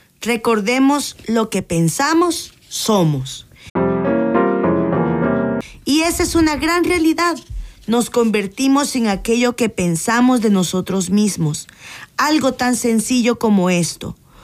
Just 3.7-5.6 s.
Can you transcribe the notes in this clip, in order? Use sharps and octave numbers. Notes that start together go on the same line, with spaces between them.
F2 C3 G3
E3 A#3 C#4
G3 C4 F4 A#4
F2 C3 E3 G#3 C#4
E2 C#3 F3 A#3
C3 G3 A#3 C#4